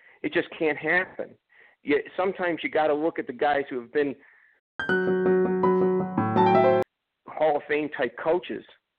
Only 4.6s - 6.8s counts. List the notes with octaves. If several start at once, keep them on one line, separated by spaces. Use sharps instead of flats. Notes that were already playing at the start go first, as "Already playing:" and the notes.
G6
F#3 F#6
F#3
F#3
F#3
F#3 B5
F#3
F#3
A2
F#3 A5
G5
F#3 E5
C5